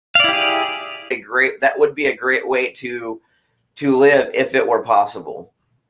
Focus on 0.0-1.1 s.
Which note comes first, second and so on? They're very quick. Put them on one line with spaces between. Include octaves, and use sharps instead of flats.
F5 D5 E4 G4 G#4